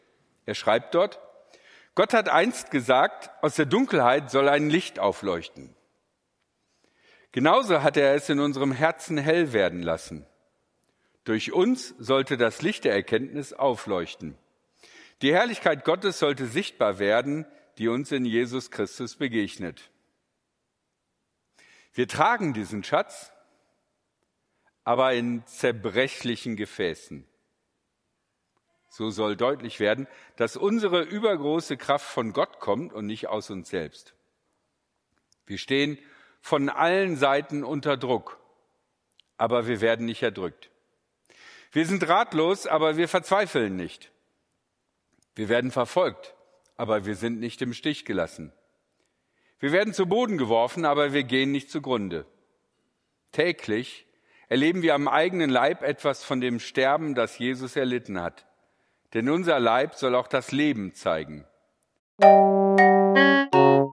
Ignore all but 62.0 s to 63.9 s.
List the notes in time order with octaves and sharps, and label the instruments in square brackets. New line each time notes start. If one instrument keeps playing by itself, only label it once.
[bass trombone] G3 [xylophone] D5 D#5 G5
[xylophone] F#5 A#6
[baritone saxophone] C#4
[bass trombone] C#3 [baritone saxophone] F#4 [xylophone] A#5